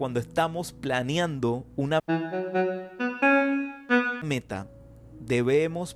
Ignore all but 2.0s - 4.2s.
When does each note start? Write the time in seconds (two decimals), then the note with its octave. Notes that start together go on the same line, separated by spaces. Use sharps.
2.09 E3
2.32 F#3
2.54 F#3
3.00 B3
3.22 C#4
3.90 B3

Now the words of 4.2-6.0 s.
meta, debemos